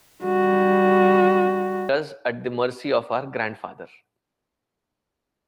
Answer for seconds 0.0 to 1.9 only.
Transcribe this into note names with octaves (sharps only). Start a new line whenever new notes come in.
G3 F#4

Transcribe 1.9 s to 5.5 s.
us at the mercy of our grandfather.